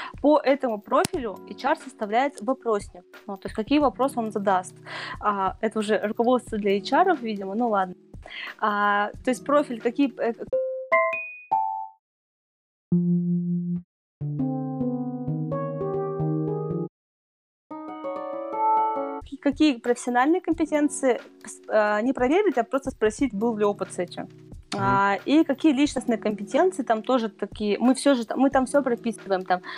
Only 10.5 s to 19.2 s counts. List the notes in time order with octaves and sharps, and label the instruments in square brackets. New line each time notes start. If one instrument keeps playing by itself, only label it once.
[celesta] C5
E5 C6 B6 C7
D#7
G5 A5
[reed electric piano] F3
[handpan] D3
C4
B3
D#3
C#5
G4
G4
D#3
G#4
F3
[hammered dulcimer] D#4
F#5
C#5
D5
E4
A4
F#5
C#4